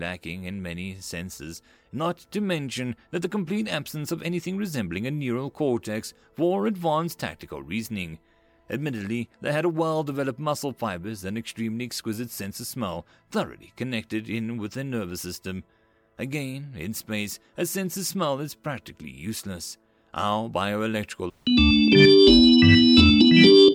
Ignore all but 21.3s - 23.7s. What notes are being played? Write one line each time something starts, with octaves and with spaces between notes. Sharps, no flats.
B3
D2 A3 D4
D3 G3 D4 G4
G1 B3 E4
G2 E3
E2 A3 D4
B3 E4
E3
G3
D4 G4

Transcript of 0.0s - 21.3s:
lacking in many senses, not to mention that the complete absence of anything resembling a neural cortex for advanced tactical reasoning. Admittedly, they had a well developed muscle fibers and extremely exquisite sense of smell, thoroughly connected in with their nervous system. Again, in space, a sense of smell is practically useless. Our bioelectrical